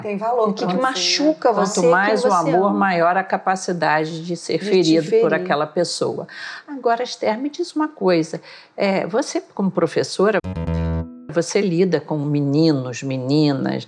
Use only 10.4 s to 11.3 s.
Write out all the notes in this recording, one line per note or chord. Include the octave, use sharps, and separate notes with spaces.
F#2
E2
E2